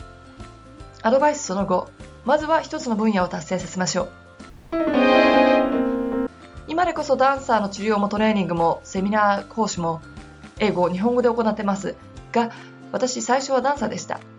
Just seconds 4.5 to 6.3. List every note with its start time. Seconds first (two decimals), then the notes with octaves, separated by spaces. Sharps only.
4.72 E4
4.80 D#4
4.87 D4
4.93 B3 C#4 G#4 C5 D#5 G5
5.03 C#4 D#4
5.13 D4 E4
5.23 C#4 D#4
5.33 B3 C#4
5.72 A#3 C4
6.12 A#3 C4